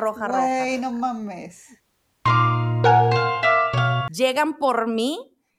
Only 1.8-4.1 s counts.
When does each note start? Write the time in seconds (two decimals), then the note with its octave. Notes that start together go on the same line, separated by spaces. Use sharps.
2.25 A#2 D#4 F5 C6 D6
2.84 A#4 F#5 G#5
3.11 C5 F5
3.43 E5 F5 D6
3.73 B2 C#5 F5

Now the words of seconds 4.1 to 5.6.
Llegan por mí